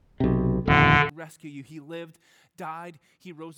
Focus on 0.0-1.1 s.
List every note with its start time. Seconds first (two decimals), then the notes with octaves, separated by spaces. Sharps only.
0.20 B1 C3
0.67 D#1 F2 D3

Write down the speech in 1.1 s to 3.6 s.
rescue you. He lived, died, he rose